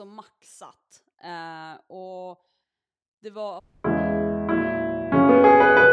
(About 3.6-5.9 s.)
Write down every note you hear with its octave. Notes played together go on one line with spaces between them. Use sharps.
E2 C#3 G#3 E4
A#2 F#3 E4
F#2 C#3 F#3 C#4
B3
G#4
B4
B2 B4